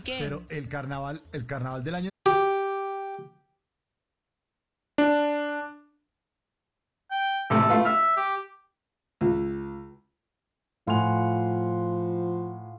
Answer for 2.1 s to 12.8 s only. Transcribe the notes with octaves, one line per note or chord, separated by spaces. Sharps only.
G4
D4
G5
A1 C3 A3 A4
A3 F4 B4
E5 F6
G4
C#2
A2 F3 F4 F#5 G#5 F7